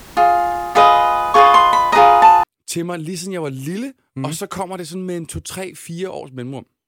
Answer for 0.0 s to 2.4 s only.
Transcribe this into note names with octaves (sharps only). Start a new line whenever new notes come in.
F4 G#4
F4 G#4 B4 D#5
F4 G#4 B4 D#5 C#6
C6
B5
F4 G#4 B4 D#5 A#5
A5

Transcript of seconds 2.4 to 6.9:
til mig lige siden jeg var lille, mm. og så kommer det sådan med en 2-3-4 års mellemrum.